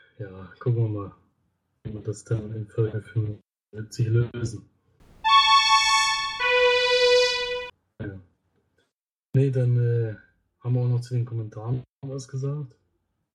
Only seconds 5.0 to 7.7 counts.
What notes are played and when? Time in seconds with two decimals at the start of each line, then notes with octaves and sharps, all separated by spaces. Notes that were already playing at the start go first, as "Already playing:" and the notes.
5.24 A5 C#6
6.39 B4